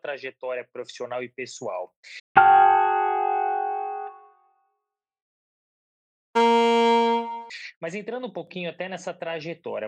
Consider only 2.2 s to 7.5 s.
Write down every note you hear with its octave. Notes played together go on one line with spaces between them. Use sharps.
F#4 G#4 G5 A5 F6
A#3